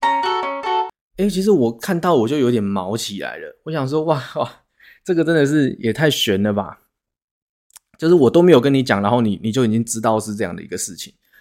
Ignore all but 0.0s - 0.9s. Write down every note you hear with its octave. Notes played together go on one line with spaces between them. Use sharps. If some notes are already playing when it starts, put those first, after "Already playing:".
C#4 A#5
F#4 A4
C#4
F#4 A4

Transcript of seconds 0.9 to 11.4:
哎，其实我看到我就有点毛起来了。我想说，哇哇，这个真的是也太悬了吧！就是我都没有跟你讲，然后你你就已经知道是这样的一个事情。